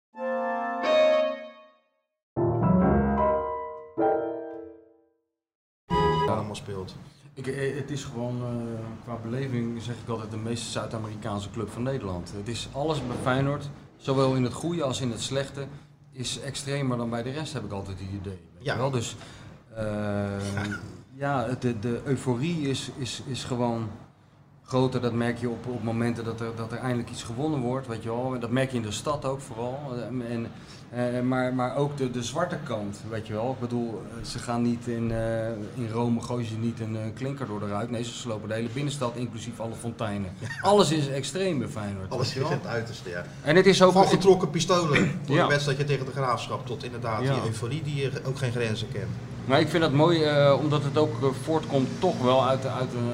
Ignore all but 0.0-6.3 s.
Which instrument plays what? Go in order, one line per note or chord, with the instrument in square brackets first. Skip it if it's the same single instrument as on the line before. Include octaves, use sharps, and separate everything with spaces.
[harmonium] A#3 C4 A5
[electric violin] C#5 D#5
[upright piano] D#2 A#2 F#4 E5 A5
E1 B1 F#3 C#5 B5 E6
C#2 F#4 A#4 A5
A#4 D#5 B5 C6
E4 A4 A#4 D5 D#5 G5
[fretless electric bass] D#2 F3 [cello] G#4 [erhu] B5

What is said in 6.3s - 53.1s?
Ja. allemaal speelt. Ik, eh, het is gewoon, eh, qua beleving zeg ik altijd, de meest Zuid-Amerikaanse club van Nederland. Het is alles bij Feyenoord, zowel in het goede als in het slechte, is extremer dan bij de rest, heb ik altijd het idee. Ja. wel? Dus eh, ja, de, de euforie is, is, is gewoon groter. Dat merk je op, op momenten dat er, dat er eindelijk iets gewonnen wordt, weet je wel. Dat merk je in de stad ook vooral. Eh, En, eh, maar, maar ook de, de zwarte kant, weet je wel. Ik bedoel, eh, ze gaan niet in, in Rome, gooien ze niet een klinker door de ruit. Nee, ze slopen de hele binnenstad, inclusief alle fonteinen. Alles is extreem bij Feyenoord. Alles is het uiterste, ja. En het is ook... Van getrokken pistolen voor Ja. een wedstrijdje tegen de Graafschap tot inderdaad Ja. die euforie die ook geen grenzen kent. Maar ik vind dat mooi, eh, omdat het ook eh, voortkomt toch wel uit, uit,